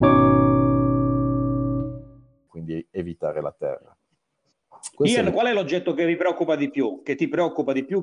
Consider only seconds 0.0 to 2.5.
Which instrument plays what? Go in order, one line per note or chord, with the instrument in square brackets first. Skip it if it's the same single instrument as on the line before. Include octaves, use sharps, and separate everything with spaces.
[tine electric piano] G#1 B2 C#4 D#4 C#5 D6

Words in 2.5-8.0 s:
quindi evitare la Terra. Questo Ian, qual è l'oggetto che vi preoccupa di più? Che ti preoccupa di più?